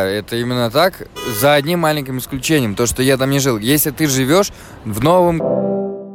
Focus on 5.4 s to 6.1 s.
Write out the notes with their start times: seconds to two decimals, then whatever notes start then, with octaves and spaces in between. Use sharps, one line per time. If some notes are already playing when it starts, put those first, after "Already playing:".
Already playing: E2 C3 E3 G3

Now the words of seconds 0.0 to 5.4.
это именно так. За одним маленьким исключением, то, что я там не жил. Если ты живешь в новом